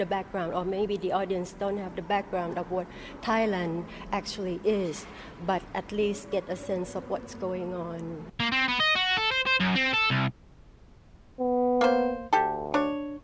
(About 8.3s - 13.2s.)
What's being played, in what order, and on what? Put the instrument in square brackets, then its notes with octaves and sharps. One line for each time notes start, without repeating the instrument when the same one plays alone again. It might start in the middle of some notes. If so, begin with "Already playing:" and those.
[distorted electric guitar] A#3
C4
B3
D#5
F#4
A4
C5
C5
F#2
C4
A4
C2
[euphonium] B3
[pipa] A#3 C5
[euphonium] D2 [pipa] G4 A4
[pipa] D4 C#5